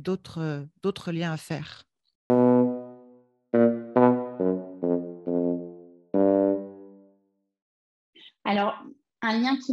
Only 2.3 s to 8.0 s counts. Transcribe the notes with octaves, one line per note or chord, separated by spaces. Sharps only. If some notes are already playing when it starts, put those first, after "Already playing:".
Already playing: B2
A#2
B2
F#2
F2
F2
G2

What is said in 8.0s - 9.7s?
Alors, un lien qui